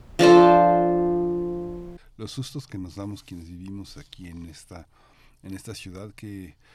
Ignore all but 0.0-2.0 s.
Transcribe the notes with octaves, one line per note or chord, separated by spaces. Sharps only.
F3 D4 A4 C5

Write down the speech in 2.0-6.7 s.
los sustos que nos damos quienes vivimos aquí en esta en esta ciudad que